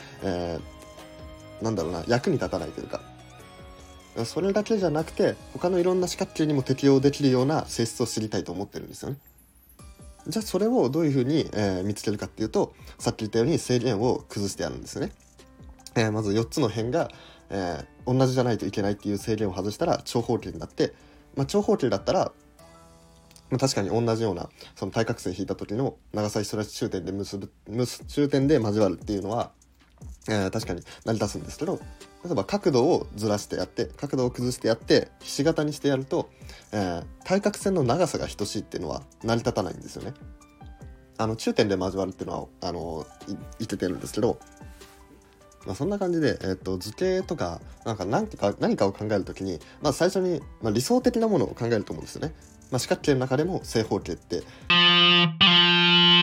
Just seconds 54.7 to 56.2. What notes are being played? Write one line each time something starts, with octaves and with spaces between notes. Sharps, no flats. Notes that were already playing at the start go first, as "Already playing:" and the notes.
Already playing: F3
G3
F3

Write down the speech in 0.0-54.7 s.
えーなんだろうな役に立たないというかそれだけじゃなくて他のいろんな四角形にも適用できるような性質を知りたいと思ってるんですよね。じゃあそれをどういうふうに、えー見つけるかっていうとさっき言ったように制限を崩してやるんですよね。えーまず4つの辺が、えー同じじゃないといけないっていう制限を外したら長方形になって、まあ、長方形だったら、まあ、確かに同じようなその対角線引いた時の長さ一緒ら中点で結ぶ結中点で交わるっていうのは、えー確かに成り立つんですけど例えば角度をずらしてやって角度を崩してやってひし形にしてやると、えー対角線の長さが等しいっていうのは成り立たないんですよね。あの中点で交わるっていうのはあのい言っててるんですけど、まあ、そんな感じで、えっと図形とかなんか何か何かを考えるときに、まあ、最初に、まあ、理想的なものを考えると思うんですよね。まあ、四角形の中でも正方形って